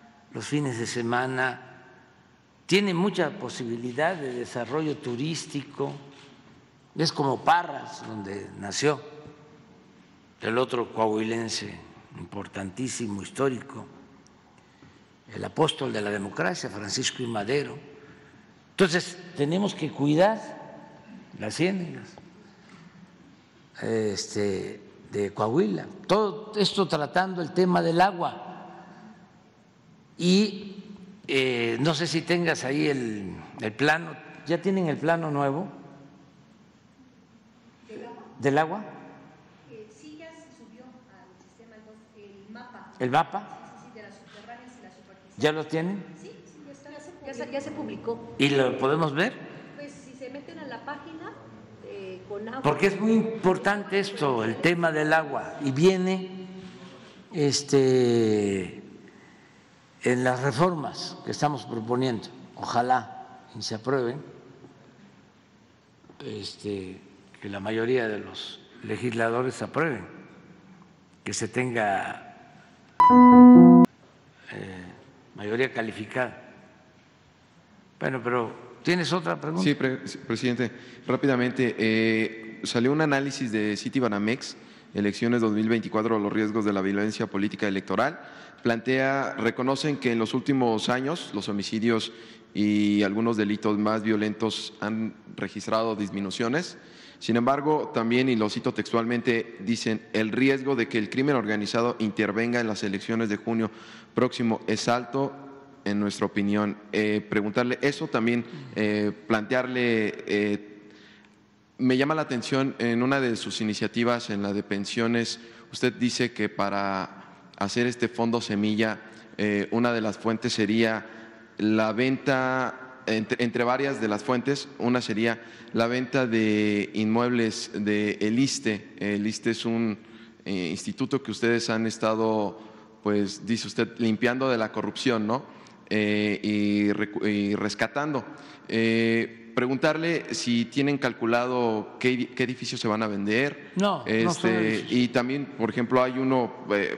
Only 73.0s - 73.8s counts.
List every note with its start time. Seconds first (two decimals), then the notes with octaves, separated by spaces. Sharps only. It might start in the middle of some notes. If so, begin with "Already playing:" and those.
Already playing: B5
73.10 B3
73.32 B3
73.55 F3